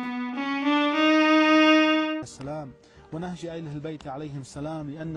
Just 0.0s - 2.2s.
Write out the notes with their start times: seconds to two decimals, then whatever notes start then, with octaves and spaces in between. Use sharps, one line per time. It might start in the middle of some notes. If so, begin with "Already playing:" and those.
Already playing: B3
0.35 C#4
0.64 D4
0.95 D#4